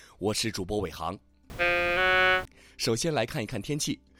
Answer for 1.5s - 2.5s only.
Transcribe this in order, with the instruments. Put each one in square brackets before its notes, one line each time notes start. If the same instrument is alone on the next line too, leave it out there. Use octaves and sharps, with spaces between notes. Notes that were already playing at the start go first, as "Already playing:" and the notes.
[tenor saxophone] F3
F#3